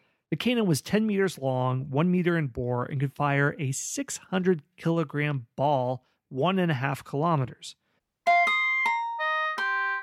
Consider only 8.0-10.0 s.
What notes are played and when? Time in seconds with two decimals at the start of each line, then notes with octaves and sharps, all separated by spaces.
8.27 F5 C6
8.47 D#6
8.86 A#5
9.19 D#5
9.58 G4 C6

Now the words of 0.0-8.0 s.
The cannon was 10 meters long, 1 meter in bore, and could fire a 600 kilogram ball one and a half kilometers.